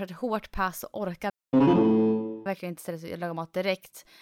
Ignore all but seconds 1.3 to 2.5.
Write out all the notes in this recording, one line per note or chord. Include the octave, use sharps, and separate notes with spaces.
C3
C#3
F3
A2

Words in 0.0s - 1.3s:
kört ett hårt pass och orkar